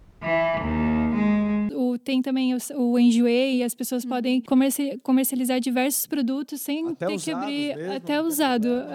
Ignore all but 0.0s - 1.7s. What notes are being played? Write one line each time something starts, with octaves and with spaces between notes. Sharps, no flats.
E3
D#2
G#3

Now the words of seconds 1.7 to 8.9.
o, tem também o, o Enjoei, as pessoas podem comerci- comercializar diversos produtos sem Até ter que abrir mesmo, até usado, problema.